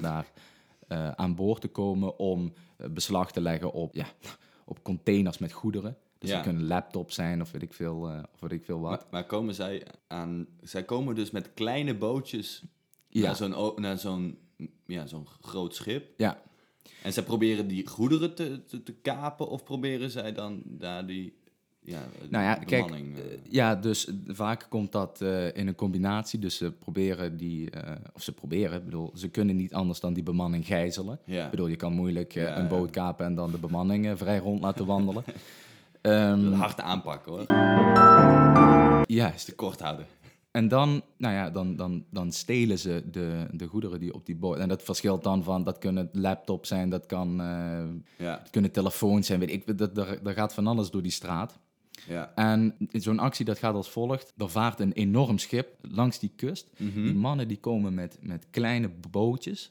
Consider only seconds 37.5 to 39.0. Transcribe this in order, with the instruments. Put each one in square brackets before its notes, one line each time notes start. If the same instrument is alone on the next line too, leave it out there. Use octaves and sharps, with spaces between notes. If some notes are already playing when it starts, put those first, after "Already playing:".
Already playing: [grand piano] A2 G3 D4 F4 G6
A2 G3 A#3
E6
D2 D3 A3 C4 F4
D2 D3 F3 A#3 E4 D6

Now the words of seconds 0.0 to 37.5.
daar aan boord te komen om beslag te leggen op, ja, op containers met goederen. Dus Ja. dat kunnen laptops zijn of weet ik veel, of weet ik veel wat. Maar, maar komen zij aan... Zij komen dus met kleine bootjes Ja. naar zo'n naar zo'n ja, zo'n groot schip. Ja, En zij proberen die goederen te, te, te kapen of proberen zij dan daar die ja, nou ja, bemanning... eh, eh, ja, dus vaak komt dat eh, in een combinatie. Dus ze proberen die, of ze proberen, bedoel, ze kunnen niet anders dan die bemanning gijzelen. Ja. Ik bedoel, je kan moeilijk Ja, een boot kapen en dan de bemanning vrij rond laten wandelen. Ehm, hard aanpakken hoor.